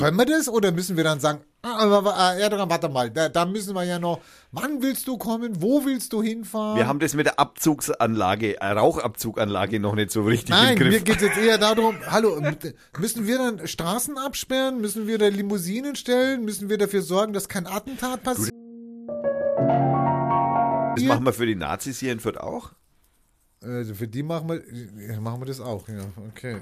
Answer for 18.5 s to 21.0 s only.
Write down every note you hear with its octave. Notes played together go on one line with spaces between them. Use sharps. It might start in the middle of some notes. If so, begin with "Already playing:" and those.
Already playing: A#3
D5
C#5
D5
C#3 F3 A#3 E5
F5
G5
C#6
A#5
C#6
F5
E5